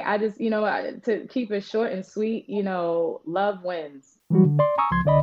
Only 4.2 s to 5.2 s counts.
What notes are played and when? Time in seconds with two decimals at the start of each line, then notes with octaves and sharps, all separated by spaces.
4.30 E3 F#3 G3 F#4
4.45 D3
4.59 D5 C6
4.78 G#5 A#5 C#6 D#6 E6
4.91 C#2 F3 C6 G#6
5.04 C2 D3 D5 D#5 B5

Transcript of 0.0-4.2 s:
I just, you know, to keep it short and sweet, you know, love wins.